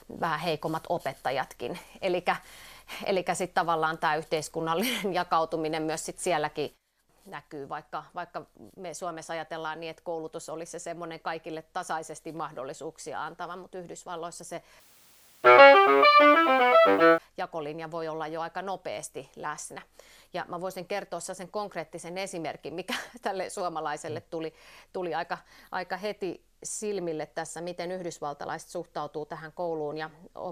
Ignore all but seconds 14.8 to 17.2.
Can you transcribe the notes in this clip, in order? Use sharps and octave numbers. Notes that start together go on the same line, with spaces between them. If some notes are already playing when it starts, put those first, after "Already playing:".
B2
C#4
G4
C#3
D5
D4
E4
C4
B3
E5
G2
E3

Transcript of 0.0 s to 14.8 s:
vähän heikommat opettajatkin. Eli sitten tavallaan tämä yhteiskunnallinen jakautuminen myös sit sielläkin näkyy, vaikka, vaikka me Suomessa ajatellaan niin, että koulutus olisi se semmoinen kaikille tasaisesti mahdollisuuksia antava, mutta Yhdysvalloissa se